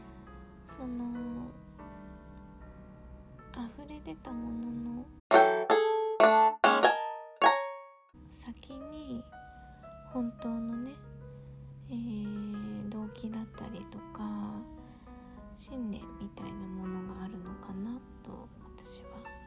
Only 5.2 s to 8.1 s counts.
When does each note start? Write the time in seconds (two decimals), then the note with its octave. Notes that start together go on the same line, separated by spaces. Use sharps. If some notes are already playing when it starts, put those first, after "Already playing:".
5.31 E3 F#3 A4 G5
5.70 G#4 A4
6.20 A3 D4
6.64 D#3 G#3 A#3 C#4
6.83 A#4 D#5 G#5 A5
7.42 C#5 G#5 A#5